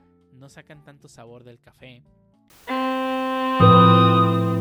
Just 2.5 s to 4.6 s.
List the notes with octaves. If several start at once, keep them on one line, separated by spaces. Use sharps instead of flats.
C4
A2 F3 B4 D#6